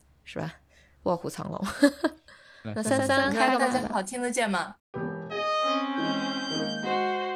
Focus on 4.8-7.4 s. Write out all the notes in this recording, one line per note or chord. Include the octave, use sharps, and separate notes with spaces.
E1 B3 G4
G#4 D#5
C4 C#4
E3 G#3 G6
D#3 G#3 A#3
G#3 F#4 C5